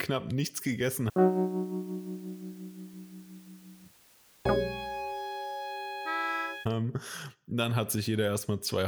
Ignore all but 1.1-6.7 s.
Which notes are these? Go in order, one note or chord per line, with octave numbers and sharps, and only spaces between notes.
F#3 D#4 F#4
B1 G#3 G4 C#5 G#5
E4